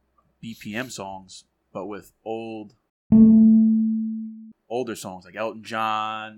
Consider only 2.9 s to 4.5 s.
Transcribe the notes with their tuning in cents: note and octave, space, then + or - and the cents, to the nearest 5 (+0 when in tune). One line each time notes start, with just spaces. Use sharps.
A3 +10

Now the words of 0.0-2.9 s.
BPM songs, but with old,